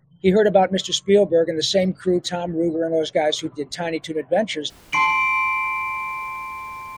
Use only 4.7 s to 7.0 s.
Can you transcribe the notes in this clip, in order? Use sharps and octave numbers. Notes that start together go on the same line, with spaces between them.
A5 C6 C7 D7 F#7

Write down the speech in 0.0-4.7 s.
he heard about Mr. Spielberg and the same crew, Tom Ruegger and those guys who did Tiny Toon Adventures,